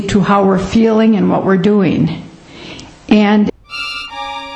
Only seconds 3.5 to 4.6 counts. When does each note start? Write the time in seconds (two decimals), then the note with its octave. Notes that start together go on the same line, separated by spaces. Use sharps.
3.69 D6 E6 F6
4.09 C#4 G#5 A#5 D6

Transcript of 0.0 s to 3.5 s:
to how we're feeling and what we're doing. And